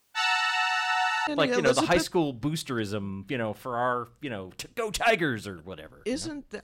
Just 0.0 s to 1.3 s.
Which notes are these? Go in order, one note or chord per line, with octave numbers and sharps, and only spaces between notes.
F#5 A5 A#5 E6 F#6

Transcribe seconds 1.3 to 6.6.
any like you know the high school boosterism, you know, for our, you know, t- go Tigers or whatever. Isn't the,